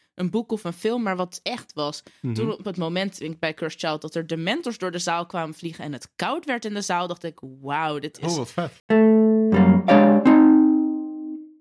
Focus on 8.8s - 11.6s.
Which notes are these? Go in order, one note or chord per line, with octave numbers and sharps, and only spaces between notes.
A3
F#2 G3 A#3
G#3 D4 G4 C#5 D5 F5
C4 D#4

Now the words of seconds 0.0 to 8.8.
een boek of een film, maar wat echt was. Toen op het moment in- bij Cursed Child dat er dementors door de zaal kwamen vliegen en het koud werd in de zaal, dacht ik, wauw, dit is Oh, dit